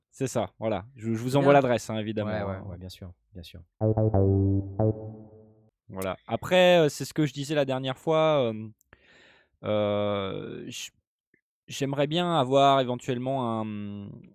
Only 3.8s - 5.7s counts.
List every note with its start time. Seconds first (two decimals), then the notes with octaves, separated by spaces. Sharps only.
3.81 A2
3.97 A2
4.14 G2
4.79 A2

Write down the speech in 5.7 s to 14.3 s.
Voilà. Après, c'est ce que je disais la dernière fois. J'aimerais bien avoir éventuellement un,